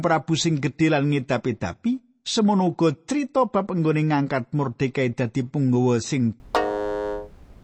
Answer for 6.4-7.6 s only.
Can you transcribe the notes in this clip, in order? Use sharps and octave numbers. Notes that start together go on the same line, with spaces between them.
G#2 A#3 D#4 F#4